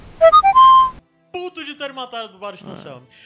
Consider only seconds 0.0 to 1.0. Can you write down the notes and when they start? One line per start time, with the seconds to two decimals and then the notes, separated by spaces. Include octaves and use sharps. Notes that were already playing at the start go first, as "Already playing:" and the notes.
0.21 E5
0.32 D#6
0.43 G5
0.54 C6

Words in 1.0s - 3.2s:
puto de ter matado o Baristan Selmy.